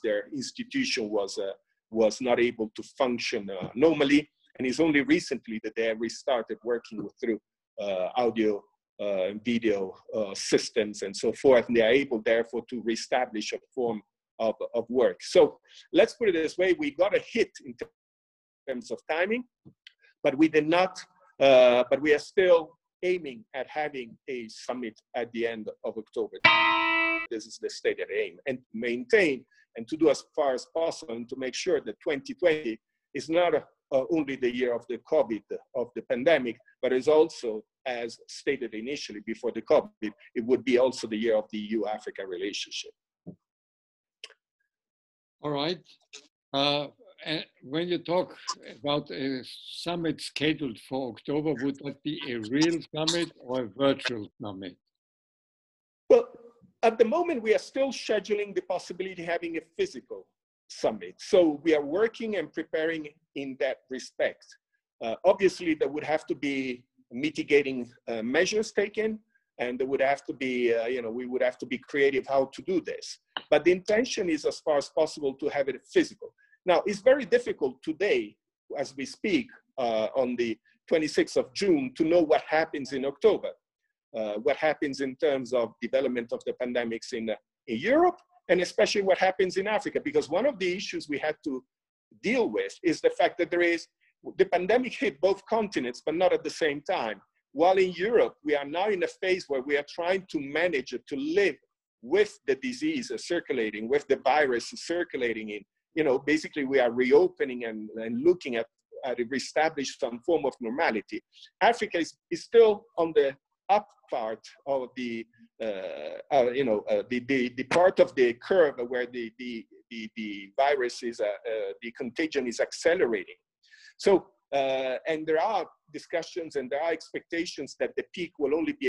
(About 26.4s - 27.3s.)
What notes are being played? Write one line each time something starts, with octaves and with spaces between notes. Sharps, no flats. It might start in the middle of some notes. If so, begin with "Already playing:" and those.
E4 E5 A#5 C6 D#6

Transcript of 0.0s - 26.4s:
Their institution was, uh, was not able to function uh, normally. And it's only recently that they have restarted working through uh, audio uh, video uh, systems and so forth. And they are able, therefore, to reestablish a form of, of work. So let's put it this way we got a hit in terms of timing, but we did not, uh, but we are still aiming at having a summit at the end of October.